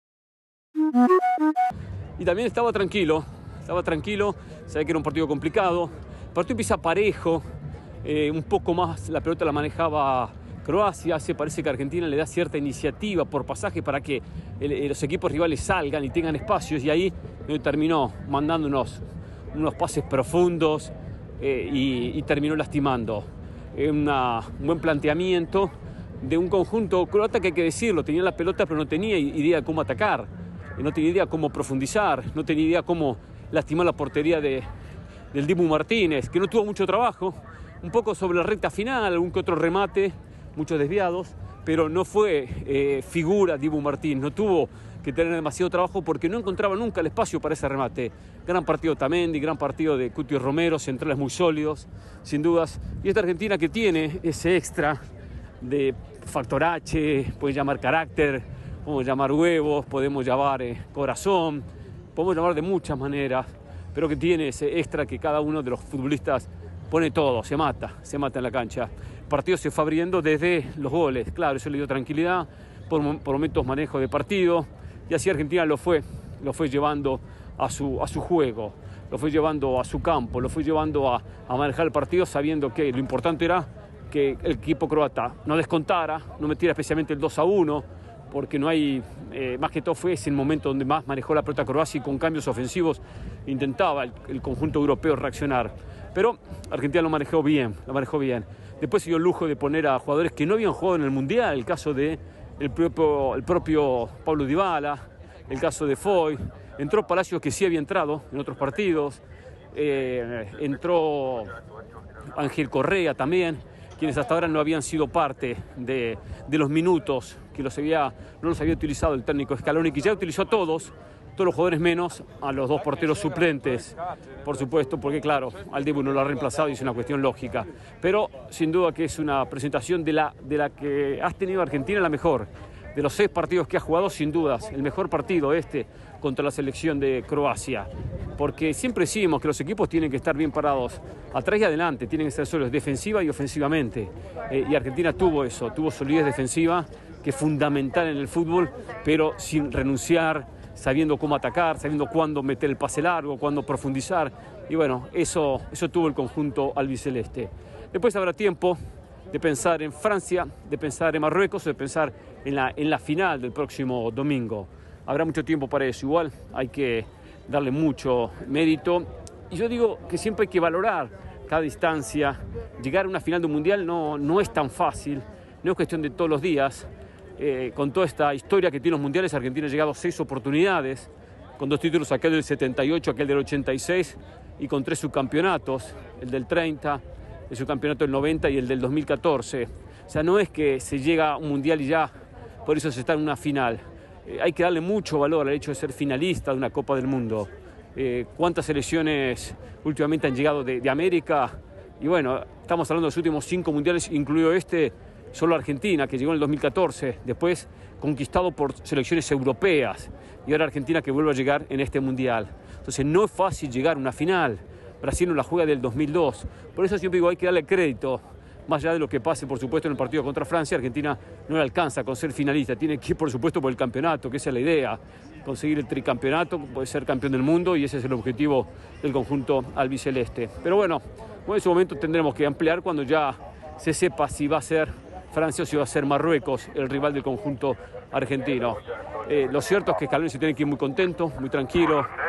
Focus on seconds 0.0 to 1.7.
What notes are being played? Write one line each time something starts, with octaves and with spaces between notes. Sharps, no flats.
D#4
B3
F#4
F#5
D#4
F#5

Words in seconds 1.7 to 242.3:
y también estaba tranquilo, estaba tranquilo, sabía que era un partido complicado. El partido empieza parejo, eh, un poco más la pelota la manejaba Croacia, se parece que Argentina le da cierta iniciativa por pasaje para que el, los equipos rivales salgan y tengan espacios y ahí terminó mandando unos, pases profundos eh, y, terminó lastimando. Eh, un buen planteamiento de un conjunto croata que hay que decirlo, tenía la pelota pero no tenía idea de cómo atacar, no tenía idea cómo profundizar, no tenía idea cómo lastimar la portería de, del Dibu Martínez, que no tuvo mucho trabajo, un poco sobre la recta final, algún que otro remate, muchos desviados, pero no fue eh, figura Dibu Martín, no tuvo que tener demasiado trabajo porque no encontraba nunca el espacio para ese remate. Gran partido Tamendi, gran partido de Cutio Romero, centrales muy sólidos, sin dudas. Y esta Argentina que tiene ese extra de factor H, puede llamar carácter, podemos llamar huevos, podemos llamar eh, corazón, podemos llamar de muchas maneras, pero que tiene ese extra que cada uno de los futbolistas pone todo, se mata, se mata en la cancha. El partido se fue abriendo desde los goles, claro, eso le dio tranquilidad, por, por momentos manejo de partido, y así Argentina lo fue, lo fue llevando a su, a su juego, lo fue llevando a su campo, lo fue llevando a, a manejar el partido sabiendo que lo importante era que el equipo croata no descontara, no metiera especialmente el 2 a 1, porque no hay, eh, más que todo fue ese el momento donde más manejó la pelota Croacia y con cambios ofensivos intentaba el, conjunto europeo reaccionar. Pero Argentina lo manejó bien, lo manejó bien. Después se dio el lujo de poner a jugadores que no habían jugado en el Mundial, el caso de el propio, el propio Pablo Dybala, el caso de Foy, entró Palacios que sí había entrado en otros partidos, eh, entró Ángel Correa también, quienes hasta ahora no habían sido parte de, los minutos que no los había utilizado el técnico Scaloni, que ya utilizó a todos, todos los jugadores menos a los dos porteros suplentes, por supuesto, porque claro, al Dibu no lo ha reemplazado y es una cuestión lógica. Pero sin duda que es una presentación de la, de la que has tenido Argentina la mejor, de los seis partidos que ha jugado, sin dudas, el mejor partido este contra la selección de Croacia. Porque siempre decimos que los equipos tienen que estar bien parados, atrás y adelante, tienen que ser sólidos, defensiva y ofensivamente. Eh, y Argentina tuvo eso, tuvo solidez defensiva, que es fundamental en el fútbol, pero sin renunciar, sabiendo cómo atacar, sabiendo cuándo meter el pase largo, cuándo profundizar. Y bueno, eso, eso tuvo el conjunto albiceleste. Después habrá tiempo de pensar en Francia, de pensar en Marruecos, de pensar en la, en la final del próximo domingo. Habrá mucho tiempo para eso, igual hay que darle mucho mérito. Y yo digo que siempre hay que valorar cada instancia. Llegar a una final de un mundial no, no es tan fácil, no es cuestión de todos los días. Eh, con toda esta historia que tiene los mundiales, Argentina ha llegado a seis oportunidades, con dos títulos, aquel del 78, aquel del 86, y con tres subcampeonatos, el del 30, el subcampeonato del 90 y el del 2014. O sea, no es que se llega a un mundial y ya por eso se está en una final. Eh, hay que darle mucho valor al hecho de ser finalista de una Copa del Mundo. Eh, ¿Cuántas selecciones últimamente han llegado de, de, América? Y bueno, estamos hablando de los últimos cinco mundiales, incluido este, solo Argentina, que llegó en el 2014, después conquistado por selecciones europeas, y ahora Argentina que vuelve a llegar en este mundial. Entonces no es fácil llegar a una final. Brasil no la juega del 2002. Por eso siempre digo, hay que darle crédito más allá de lo que pase, por supuesto, en el partido contra Francia, Argentina no le alcanza con ser finalista, tiene que ir, por supuesto, por el campeonato, que esa es la idea, conseguir el tricampeonato, puede ser campeón del mundo y ese es el objetivo del conjunto albiceleste. Pero bueno, en ese momento tendremos que ampliar cuando ya se sepa si va a ser Francia o si va a ser Marruecos el rival del conjunto argentino. Eh, lo cierto es que Scaloni se tiene que ir muy contento, muy tranquilo.